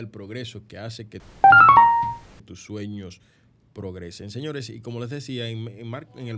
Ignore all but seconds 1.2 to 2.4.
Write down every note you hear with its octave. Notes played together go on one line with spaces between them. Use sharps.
G5
F6
E6
C#6
A#5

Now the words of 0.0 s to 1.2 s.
El Progreso que hace que